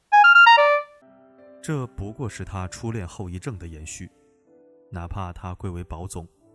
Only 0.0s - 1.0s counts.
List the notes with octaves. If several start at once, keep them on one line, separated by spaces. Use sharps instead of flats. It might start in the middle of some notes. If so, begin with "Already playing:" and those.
G#5
F6
F6
A#5
D5